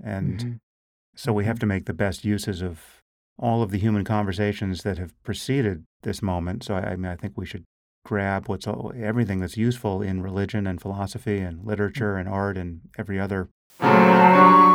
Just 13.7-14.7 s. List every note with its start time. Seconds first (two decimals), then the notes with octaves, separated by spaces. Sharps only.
13.82 A#2 C#3 F#3 A3 C#4 C5 A5 A#5
14.33 G3 D4 C#5 C#6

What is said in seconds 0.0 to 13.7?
and Mhm. so we have Mhm. to make the best uses of all of the human conversations that have preceded this moment so i, I mean i think we should grab what's everything that's useful in religion and philosophy and literature and art and every other